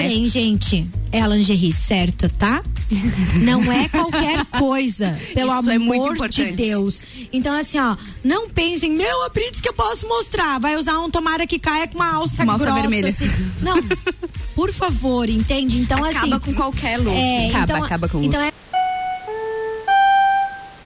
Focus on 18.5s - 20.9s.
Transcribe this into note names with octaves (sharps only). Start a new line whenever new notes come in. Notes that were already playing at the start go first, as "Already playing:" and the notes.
F#5
A4
G5